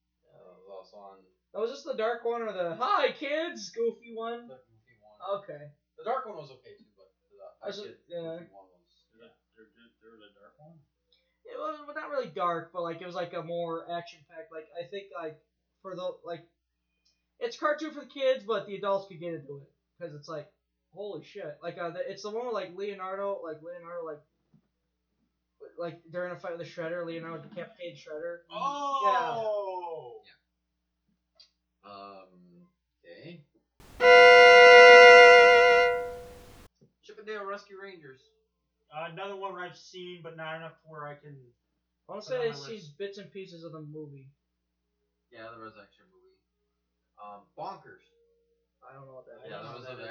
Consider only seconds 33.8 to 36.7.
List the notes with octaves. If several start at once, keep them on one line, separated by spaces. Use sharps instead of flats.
B4 F5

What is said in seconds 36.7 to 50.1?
Chip 'n Dale Rescue Rangers. Uh, another one where I've seen, but not enough to where I can. I want to Put it say on I my see list. bits and pieces of the movie. Yeah, there was actually a movie. Um, Bonkers. I don't know what that is. Yeah, know that was what an that is.